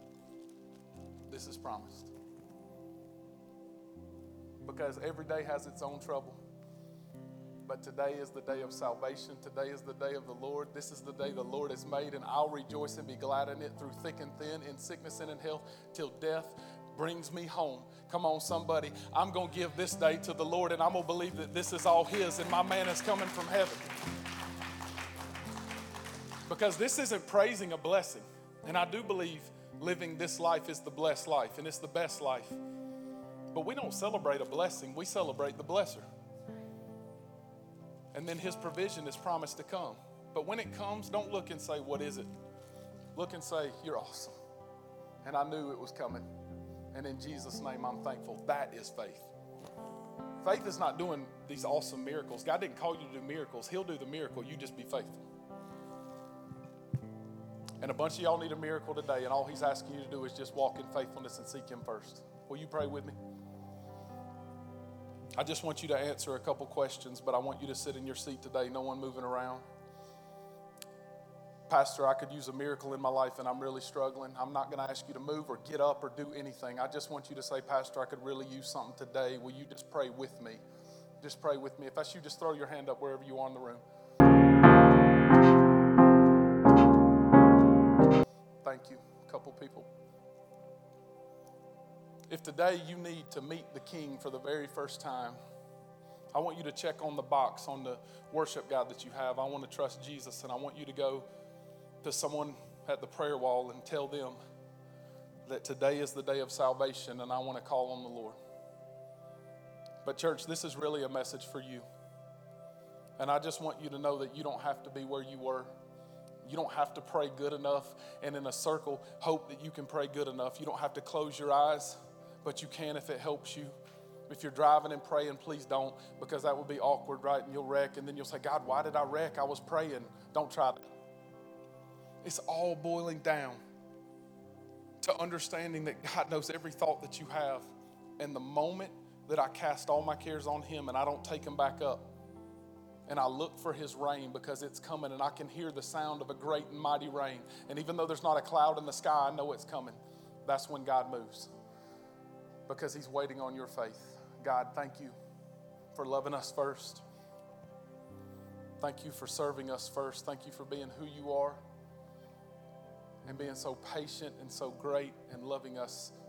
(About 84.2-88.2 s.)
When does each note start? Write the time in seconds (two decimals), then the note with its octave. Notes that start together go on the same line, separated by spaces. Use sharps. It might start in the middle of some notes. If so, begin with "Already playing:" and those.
Already playing: D#2 C#3 F3
84.63 D#2 C#3 F3
85.30 C3 F3 C4
85.98 C3 F3 C4
86.65 D#2 C#3 G#3 C#4 F4
87.32 D#2 C#3 G#3 C#4 F4
87.99 C3 D#3 G3 C4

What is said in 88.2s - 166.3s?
Thank you. A couple people. If today you need to meet the King for the very first time, I want you to check on the box on the worship guide that you have. I want to trust Jesus, and I want you to go to someone at the prayer wall and tell them that today is the day of salvation, and I want to call on the Lord. But, church, this is really a message for you. And I just want you to know that you don't have to be where you were. You don't have to pray good enough and in a circle hope that you can pray good enough. You don't have to close your eyes, but you can if it helps you. If you're driving and praying, please don't, because that would be awkward, right? And you'll wreck, and then you'll say, God, why did I wreck? I was praying. Don't try that. It's all boiling down to understanding that God knows every thought that you have. And the moment that I cast all my cares on Him and I don't take them back up, and I look for His rain because it's coming, and I can hear the sound of a great and mighty rain. And even though there's not a cloud in the sky, I know it's coming. That's when God moves because He's waiting on your faith. God, thank you for loving us first. Thank you for serving us first. Thank you for being who you are and being so patient and so great and loving us